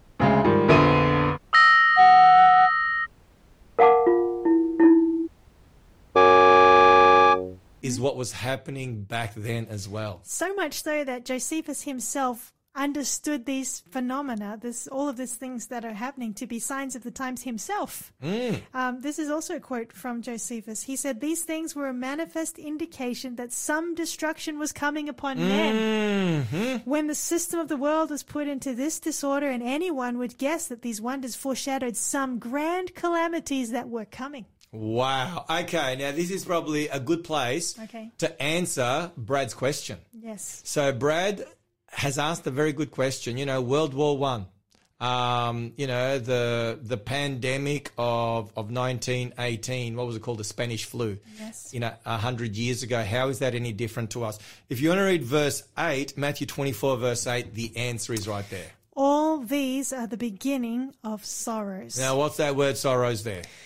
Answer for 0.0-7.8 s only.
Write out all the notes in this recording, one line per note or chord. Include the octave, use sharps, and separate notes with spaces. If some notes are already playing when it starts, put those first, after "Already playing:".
D2 C#3 G#3
G#2 D#3 F3 G3
A#1 F2 D3 B3 D#7
D#6 E6 A#6
F#5
A#4 F5 F#5 A5 D6
F4
E4
D#4 E4
F#2 G#5 D6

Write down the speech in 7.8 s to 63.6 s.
is what was happening back then as well. So much so that Josephus himself understood these phenomena, this all of these things that are happening to be signs of the times himself. Mm. Um, this is also a quote from Josephus. He said, These things were a manifest indication that some destruction was coming upon men. Mhm. When the system of the world was put into this disorder, and anyone would guess that these wonders foreshadowed some grand calamities that were coming. Wow. Okay. Now this is probably a good place Okay. to answer Brad's question. Yes. So Brad has asked a very good question. You know, World War One. Um, you know, the the pandemic of of nineteen eighteen. What was it called? The Spanish flu. Yes. You know, a hundred years ago. How is that any different to us? If you want to read verse eight, Matthew twenty four, verse eight, the answer is right there. All these are the beginning of sorrows. Now, what's that word sorrows there,